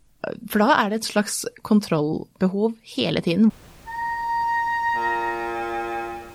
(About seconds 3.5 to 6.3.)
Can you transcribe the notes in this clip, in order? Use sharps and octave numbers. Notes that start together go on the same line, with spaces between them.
A#5
A#2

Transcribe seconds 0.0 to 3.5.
for da er det et slags kontrollbehov hele tiden.